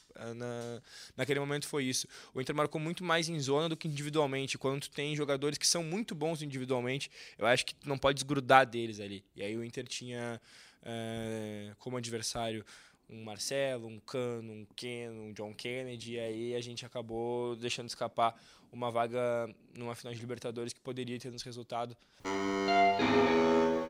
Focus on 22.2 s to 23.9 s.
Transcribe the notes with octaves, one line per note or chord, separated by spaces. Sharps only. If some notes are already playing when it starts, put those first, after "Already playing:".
G2
F5
E2 C4 G#4
C#5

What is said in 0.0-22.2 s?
uh, na, naquele momento foi isso. O Inter marcou muito mais em zona do que individualmente. Quando tu tem jogadores que são muito bons individualmente, eu acho que tu não pode desgrudar deles ali. E aí o Inter tinha como adversário um Marcelo, um Cano, um Ken, um John Kennedy, e aí a gente acabou deixando escapar uma vaga numa final de Libertadores que poderia ter nos resultado